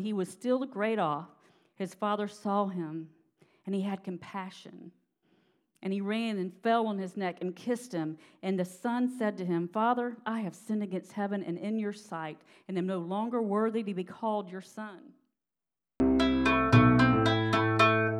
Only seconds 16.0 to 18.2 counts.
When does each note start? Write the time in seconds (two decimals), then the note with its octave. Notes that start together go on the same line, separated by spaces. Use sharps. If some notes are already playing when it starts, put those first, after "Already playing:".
Already playing: C2 C3
16.20 E4
16.46 A3
16.72 B1 B2 A3
16.99 C4
17.13 A2
17.26 E4
17.53 A2 A3
17.79 A3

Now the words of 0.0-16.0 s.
he was still a great off, his father saw him, and he had compassion and he ran and fell on his neck and kissed him. And the son said to him, Father, I have sinned against heaven and in your sight, and am no longer worthy to be called your son.